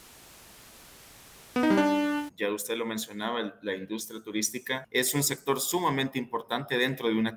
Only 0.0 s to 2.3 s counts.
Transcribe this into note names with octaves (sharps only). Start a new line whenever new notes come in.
B3
D#4
G3
D4